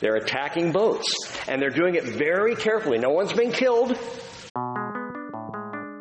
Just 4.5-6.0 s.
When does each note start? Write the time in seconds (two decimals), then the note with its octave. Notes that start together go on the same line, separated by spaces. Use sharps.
4.56 B2
4.76 G#3
4.95 B3
5.15 D4
5.34 A2
5.54 G#3
5.73 D4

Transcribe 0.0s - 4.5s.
they're attacking boats. And they're doing it very carefully. No one's been killed.